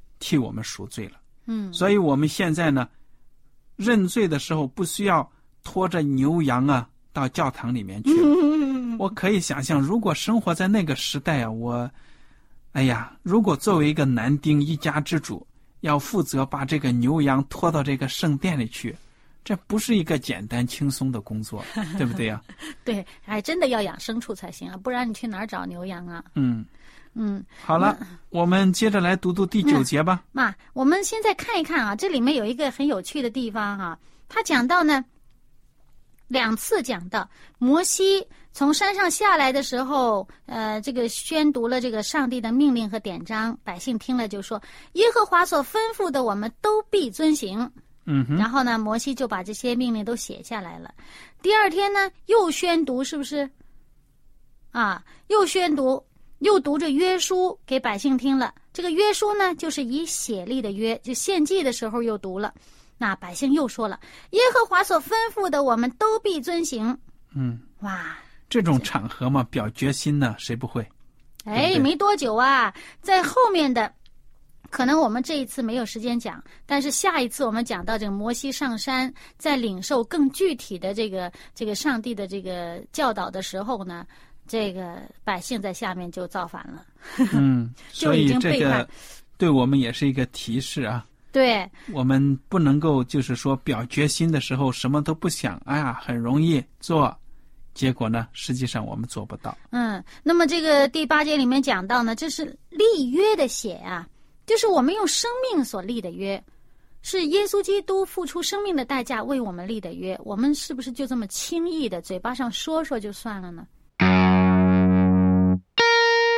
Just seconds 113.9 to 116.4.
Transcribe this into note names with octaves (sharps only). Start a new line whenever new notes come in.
F#2
A#4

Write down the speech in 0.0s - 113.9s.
替我们赎罪了。嗯所以我们现在呢，认罪的时候不需要拖着牛羊啊到教堂里面去。我可以想象，如果生活在那个时代啊，我，哎呀，如果作为一个男丁一家之主，要负责把这个牛羊拖到这个圣殿里去，这不是一个简单轻松的工作，对不对呀、对，哎真的要养牲畜才行啊，不然你去哪儿找牛羊啊？嗯，嗯，好了，我们接着来读读第九节吧。妈，我们现在看一看啊，这里面有一个很有趣的地方哈、他讲到呢，两次讲到摩西从山上下来的时候，呃，这个宣读了这个上帝的命令和典章，百姓听了就说：“耶和华所吩咐的，我们都必遵行。”然后呢，摩西就把这些命令都写下来了。第二天呢，又宣读，是不是？啊，又宣读，又读着约书给百姓听了。这个约书呢，就是以写立的约，就献祭的时候又读了。那百姓又说了：“耶和华所吩咐的，我们都必遵行。嗯，”哇，这种场合嘛，表决心呢，谁不会？哎，没多久啊，在后面的，可能我们这一次没有时间讲，但是下一次我们讲到这个摩西上山，在领受更具体的这个这个上帝的这个教导的时候呢，这个百姓在下面就造反了。嗯， 所以这个对我们也是一个提示啊。对，我们不能够就是说表决心的时候什么都不想，哎呀，很容易做，结果呢，实际上我们做不到。嗯，那么这个第八节里面讲到呢，这是立约的血啊，就是我们用生命所立的约，是耶稣基督付出生命的代价为我们立的约，我们是不是就这么轻易的嘴巴上说说就算了呢？